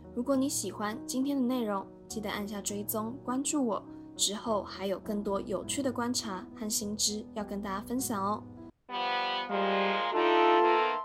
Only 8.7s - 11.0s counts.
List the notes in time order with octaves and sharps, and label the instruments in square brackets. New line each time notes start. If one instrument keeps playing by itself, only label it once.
[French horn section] F3 G3 B3
[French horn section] A#2 F3 G#3 [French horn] G3 [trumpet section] F5 A#5 C6
[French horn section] G3 D4 D#4 [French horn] F4 [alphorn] A4 [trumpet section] E5 A5 C6
[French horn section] D#3 A#3 B3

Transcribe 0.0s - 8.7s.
如果你喜欢今天的内容。记得按下追踪关注我，之后还有更多有趣的观察和新知要跟大家分享哦。